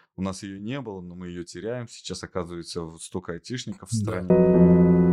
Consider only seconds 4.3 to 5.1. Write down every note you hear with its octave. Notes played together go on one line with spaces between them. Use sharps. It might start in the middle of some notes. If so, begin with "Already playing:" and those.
Already playing: F2 F#3 B4 D#5
F2